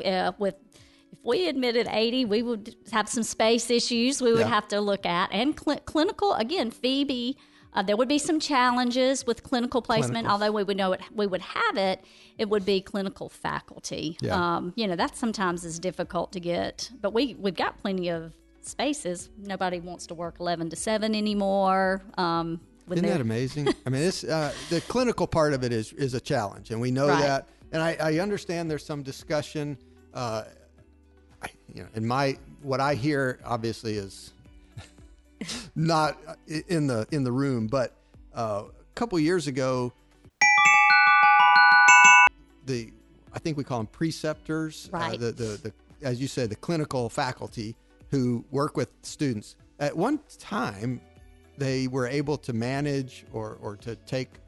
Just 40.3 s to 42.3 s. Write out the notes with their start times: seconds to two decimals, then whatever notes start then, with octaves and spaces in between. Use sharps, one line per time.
40.41 G#5 B6 D7
40.58 D6
40.65 C#7 E7
40.74 G#5
40.90 F#6
41.07 D6
41.23 G#5
41.40 B5
41.56 F#6
41.72 F#6
41.88 B5 C#7 E7
42.04 B5 C#7 E7